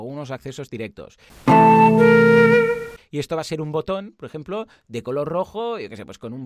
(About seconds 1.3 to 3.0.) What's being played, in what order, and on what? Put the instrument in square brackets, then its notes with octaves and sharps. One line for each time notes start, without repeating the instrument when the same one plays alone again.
[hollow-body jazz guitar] C3 E3 A3 [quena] A5
[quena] A#4